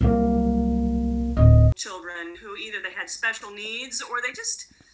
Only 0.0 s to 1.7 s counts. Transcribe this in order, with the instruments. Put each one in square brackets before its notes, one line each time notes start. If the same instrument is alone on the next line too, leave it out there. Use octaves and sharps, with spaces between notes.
[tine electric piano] C2 A#3 [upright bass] F#3 G3
[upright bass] D1 [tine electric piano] D#5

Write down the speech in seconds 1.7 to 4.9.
children who either they had special needs or they just